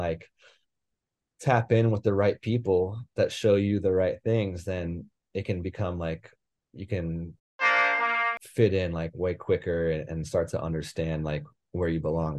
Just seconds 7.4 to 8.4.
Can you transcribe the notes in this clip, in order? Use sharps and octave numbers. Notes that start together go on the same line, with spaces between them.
A#3 D4 C5
A#3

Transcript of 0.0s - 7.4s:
like tap in with the right people that show you the right things, then it can become like you can